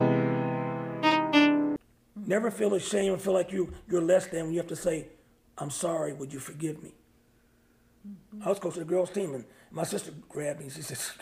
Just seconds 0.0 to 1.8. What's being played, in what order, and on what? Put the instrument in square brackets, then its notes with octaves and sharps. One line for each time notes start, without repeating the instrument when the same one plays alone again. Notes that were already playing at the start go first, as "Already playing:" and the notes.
Already playing: [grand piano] C3 E3 G#3 B3
[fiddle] D#4
D4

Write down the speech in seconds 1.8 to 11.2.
Never feel ashamed or feel like you you're less than when you have to say, "I'm sorry. Would you forgive me?" Mm-hmm. I was coaching the girls' team, and my sister grabbed me and she said, "You